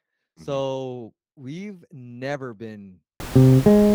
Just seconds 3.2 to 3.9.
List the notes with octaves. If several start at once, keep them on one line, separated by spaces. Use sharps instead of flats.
C3
G#3